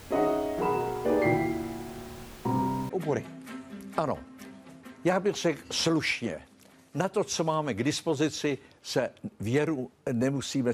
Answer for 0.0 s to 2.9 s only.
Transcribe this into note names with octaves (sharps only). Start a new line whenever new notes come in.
C#4 D#4 G#4 D#5 E5 F#5
B1 F#4 G#4 A#4 B5 E7
A#3 D#4 G4 G#4 B4 D5
D2 A#2 E4 G5 B6 C7
G2 C3 A#5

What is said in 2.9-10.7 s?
obory. Ano, já bych řekl slušně. Na to, co máme k dispozici, se věru nemusíme